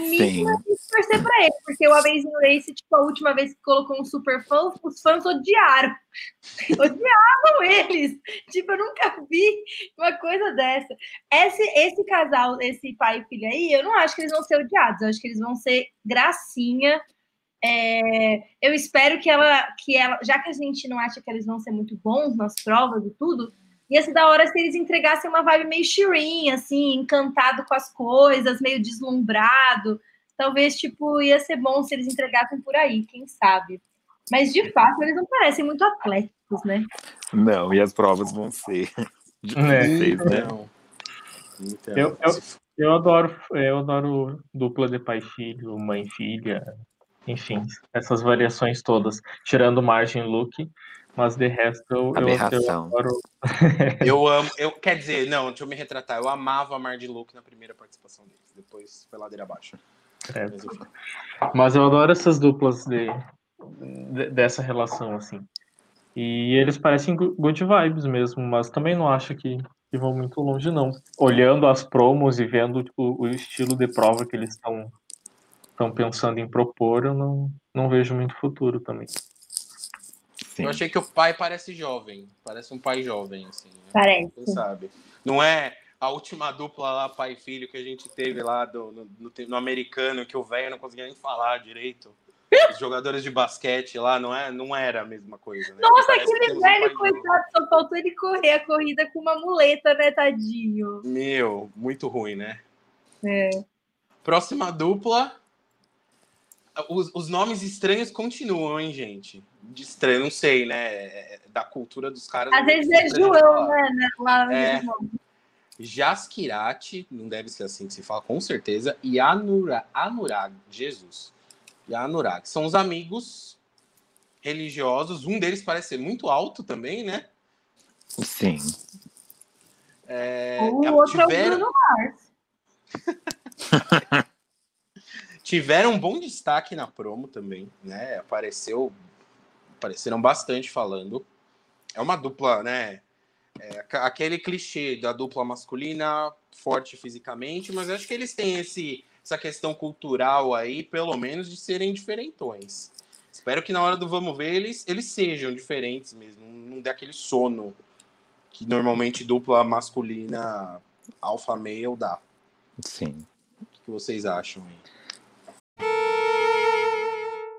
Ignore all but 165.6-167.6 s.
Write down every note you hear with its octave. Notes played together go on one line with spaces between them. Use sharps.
A4 A#4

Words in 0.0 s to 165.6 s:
mínimo é torcer pra ele, porque o Amazing Race, tipo, a última vez que colocou um super fã, os fãs odiaram. Odiavam eles. Tipo, eu nunca vi uma coisa dessa. Esse, esse casal, esse pai e filha aí, eu não acho que eles vão ser odiados, eu acho que eles vão ser gracinha. É, eu espero que ela, que ela, já que a gente não acha que eles vão ser muito bons nas provas e tudo, ia ser da hora se eles entregassem uma vibe meio Shirin, assim, encantado com as coisas, meio deslumbrado. Talvez, tipo, ia ser bom se eles entregassem por aí, quem sabe. Mas, de fato, eles não parecem muito atléticos, né? Não, e as provas vão ser difíceis, né? Então, então, Eu- eu- Eu adoro, eu adoro dupla de pai e filho, mãe e filha, enfim, essas variações todas, tirando margem look, mas de resto eu, eu, eu Aberração. adoro. Eu amo, eu quer dizer, não, deixa eu me retratar. Eu amava a Mardi Luke na primeira participação deles, depois foi ladeira abaixo. É, Mas. Mas eu adoro essas duplas de, de- dessa relação, assim. E eles parecem go- good vibes mesmo, mas também não acho que, que vão muito longe, não. Olhando as promos e vendo tipo, o estilo de prova que eles estão estão pensando em propor, eu não, não vejo muito futuro também. Sim. Eu achei que o pai parece jovem, parece um pai jovem, assim. né? Parece. Quem sabe? Não é a última dupla lá, pai e filho, que a gente teve lá do- no, no, no americano, que o velho não conseguia nem falar direito. Os jogadores de basquete lá, não, é, não era a mesma coisa. Né? Nossa, aquele um velho, jovem. coitado, só faltou ele correr a corrida com uma muleta, né, tadinho? Meu, muito ruim, né? É. Próxima dupla. Os, os nomes estranhos continuam, hein, gente? De estranho, não sei, né? É Da cultura dos caras. Às vezes é estranho João, falar. né, né, lá É. no Jaskirati, não deve ser assim que se fala, com certeza, e Anura, Anurag, Jesus. E Anurag. São os amigos religiosos. Um deles parece ser muito alto também, né? Sim. É, O outro é o tiveram, Bruno Mars. tiveram um bom destaque na promo também, né? Apareceu, apareceram bastante falando. É uma dupla, né? É aquele clichê da dupla masculina forte fisicamente, mas acho que eles têm esse, essa questão cultural aí, pelo menos, de serem diferentões. Espero que na hora do vamos ver eles, eles sejam diferentes mesmo, não dê aquele sono que normalmente dupla masculina alfa male dá. Sim. O que vocês acham aí?